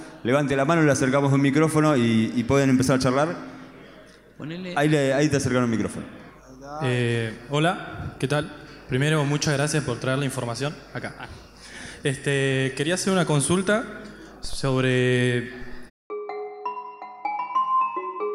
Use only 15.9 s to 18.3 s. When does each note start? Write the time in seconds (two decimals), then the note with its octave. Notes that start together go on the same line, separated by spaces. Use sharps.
16.10 G#4
16.29 F#5
16.65 B5
17.02 F#5
17.25 G#5
17.39 B5
17.55 C6
17.81 A#5
17.96 F#4
18.20 G#4